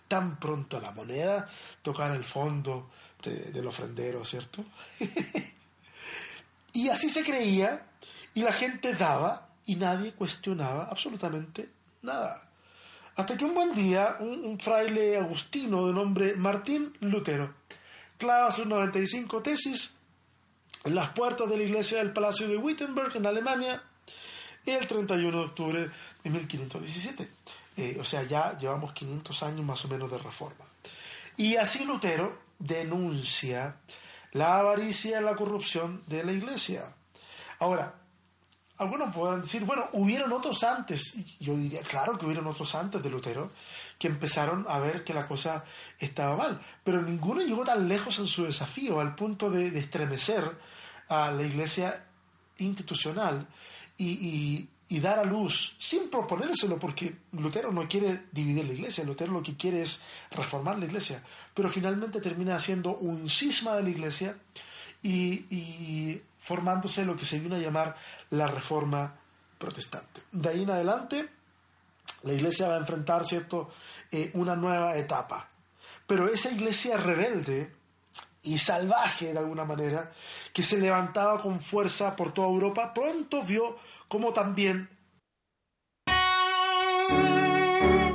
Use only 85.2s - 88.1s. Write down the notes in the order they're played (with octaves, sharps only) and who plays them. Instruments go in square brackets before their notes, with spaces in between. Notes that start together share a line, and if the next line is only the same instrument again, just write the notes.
[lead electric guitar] F#4 [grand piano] A#6 D#7
[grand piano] F#2 D3 F#3
D2 F#3 G3